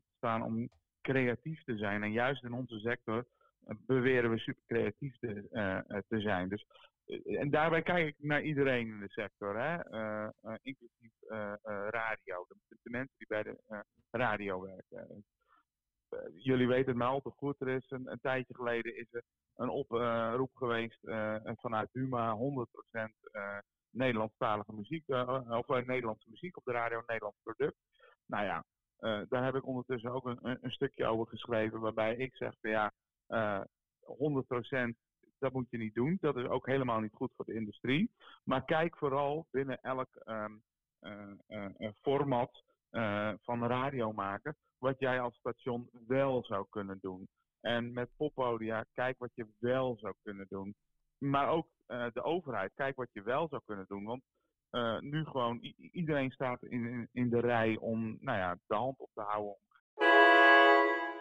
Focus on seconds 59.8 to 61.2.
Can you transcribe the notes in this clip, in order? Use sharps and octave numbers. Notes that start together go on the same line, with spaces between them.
E4 F4 G#4 B4 C#5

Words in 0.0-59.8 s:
te staan om creatief te zijn. En juist in onze sector beweren we super creatief te, te zijn. Dus eh, en daarbij kijk ik naar iedereen in de sector, hè? Uh, uh, inclusief radio, de, de, mensen die bij de radio werken. jullie weten het maar al te goed, er is een, een tijdje geleden is er een oproep geweest vanuit Duma, 100% Nederlandstalige muziek, of Nederlandse muziek op de radio, een Nederlands product. Nou ja, daar heb ik ondertussen ook een, een, stukje over geschreven, waarbij ik zeg van ja, 100% dat moet je niet doen. Dat is ook helemaal niet goed voor de industrie. Maar kijk vooral binnen elk um, uh, uh, format uh, van radio maken. Wat jij als station wel zou kunnen doen. En met poppodia, kijk wat je wel zou kunnen doen. Maar ook de overheid, kijk wat je wel zou kunnen doen. Want nu gewoon, iedereen staat in, in, in, de rij om nou ja, de hand op te houden om